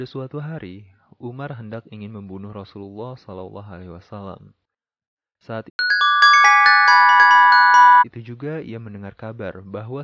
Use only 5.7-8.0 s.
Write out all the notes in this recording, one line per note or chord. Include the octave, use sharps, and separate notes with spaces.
F#6
G#6
D6
D6 G#6
C#7
G#5 B6
F#6 A6
B5 G#6
B5
G#6
B5
F#6
B5